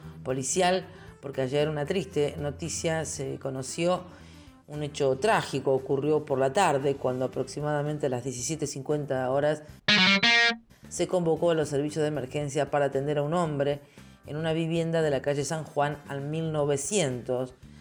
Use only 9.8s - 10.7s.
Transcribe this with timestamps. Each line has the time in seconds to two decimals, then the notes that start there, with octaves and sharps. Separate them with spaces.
9.89 G#3
9.98 F#3
10.07 G3
10.24 A#3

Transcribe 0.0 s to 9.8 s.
policial, porque ayer una triste noticia se conoció, un hecho trágico ocurrió por la tarde, cuando aproximadamente a las 17.50 horas